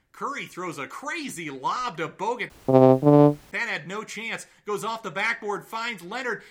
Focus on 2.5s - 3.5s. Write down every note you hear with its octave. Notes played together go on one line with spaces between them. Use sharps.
C3
D3